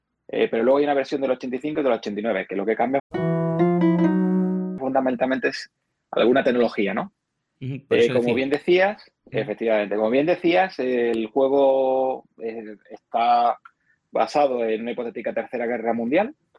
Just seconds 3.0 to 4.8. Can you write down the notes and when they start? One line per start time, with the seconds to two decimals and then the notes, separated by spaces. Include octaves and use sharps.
3.14 E3 F#4
3.59 F3 F4
3.81 E4
3.98 E4
4.04 F#3 D#4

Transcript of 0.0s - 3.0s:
eh, pero luego hay una versión del 85 y del 89, que lo que cambia